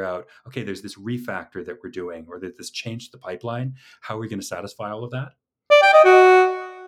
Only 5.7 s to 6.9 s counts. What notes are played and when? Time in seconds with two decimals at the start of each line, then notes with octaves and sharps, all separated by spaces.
5.71 D5
5.82 G5
5.93 D#5
6.05 F#4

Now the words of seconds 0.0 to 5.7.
out, okay, there's this refactor that we're doing or that this change to the pipeline. How are we going to satisfy all of that?